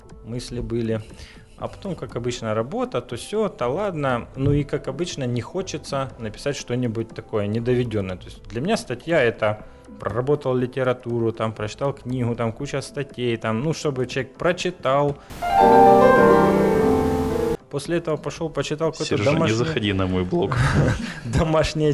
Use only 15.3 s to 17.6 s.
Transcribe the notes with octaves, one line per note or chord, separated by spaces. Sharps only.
F5
G5
C3 G3 A#3 A5
G5
D5
C5
G2 E3 G3 A#4
G4
A4
A4
E2 D3 A3 C4
E3 A#3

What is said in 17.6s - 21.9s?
после этого пошел, почитал какой-то Сережа, домашний... не заходи на мой блог. домашнее